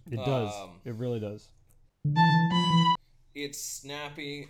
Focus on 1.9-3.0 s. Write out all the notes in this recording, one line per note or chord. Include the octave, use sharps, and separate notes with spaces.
D3
E3 A5
D3
E3
F3 B5
E3